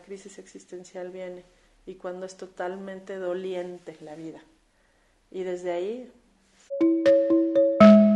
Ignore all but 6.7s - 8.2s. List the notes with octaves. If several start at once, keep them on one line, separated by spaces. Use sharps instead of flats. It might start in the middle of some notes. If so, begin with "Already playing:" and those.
Already playing: C#5
E4
C#5
E4
C#5
G#3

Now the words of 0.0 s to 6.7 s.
crisis existencial viene y cuando es totalmente doliente la vida. Y desde ahí,